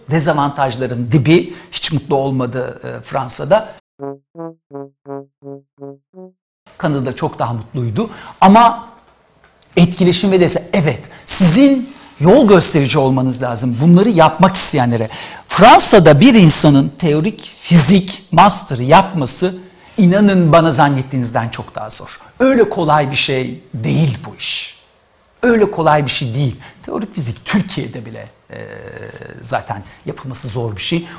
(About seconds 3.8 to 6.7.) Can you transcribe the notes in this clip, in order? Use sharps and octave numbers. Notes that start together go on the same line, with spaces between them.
C#3
E3
C#3
C#3
C#3
C#3
F#3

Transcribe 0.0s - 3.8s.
Dezavantajların dibi, hiç mutlu olmadı e, Fransa'da.